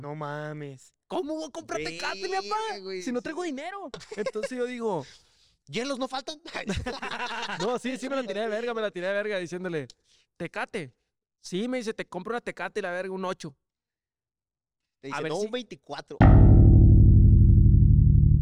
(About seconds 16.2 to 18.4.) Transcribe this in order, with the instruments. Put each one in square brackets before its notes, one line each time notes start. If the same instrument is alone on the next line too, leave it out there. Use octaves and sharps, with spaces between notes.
[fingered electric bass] D1 G1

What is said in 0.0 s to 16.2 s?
No mames. ¿Cómo voy a comprar tecate, mi papá? Verga, güey, Si no sí. traigo dinero. Entonces yo digo, ¿Hielos no faltan? no, sí, sí me la tiré de verga, me la tiré de verga diciéndole, tecate. Sí, me dice, te compro una tecate y la verga, un 8. Te A ver no, si- un 24.